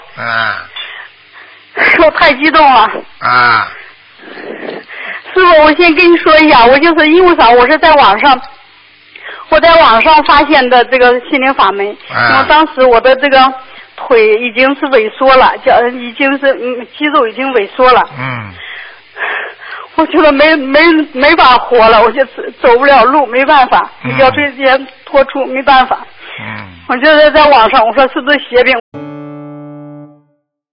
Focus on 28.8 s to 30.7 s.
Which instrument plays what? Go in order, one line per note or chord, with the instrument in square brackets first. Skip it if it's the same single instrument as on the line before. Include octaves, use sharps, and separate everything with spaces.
[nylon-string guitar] D3 C#4